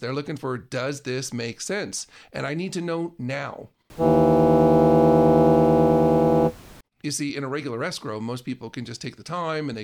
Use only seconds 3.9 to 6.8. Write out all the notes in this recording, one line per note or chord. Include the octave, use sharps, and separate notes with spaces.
D#2 E3